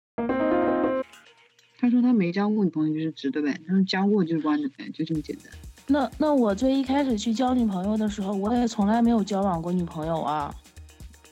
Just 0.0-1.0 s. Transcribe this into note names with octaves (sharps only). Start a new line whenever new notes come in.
A#3
C4
D#4
F4
D#4
C4
C4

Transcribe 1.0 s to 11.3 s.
他说他没交过女朋友就是直的呗，他说交过就是弯的呗，就这么简单。那那我最一开始去交女朋友的时候，我也从来没有交往过女朋友啊，